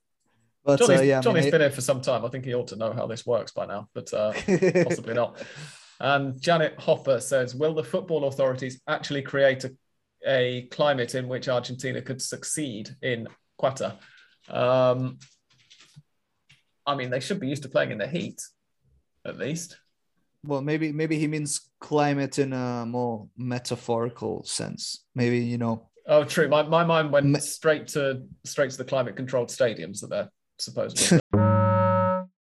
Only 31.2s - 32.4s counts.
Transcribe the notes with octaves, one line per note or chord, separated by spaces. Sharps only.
G#2 F#3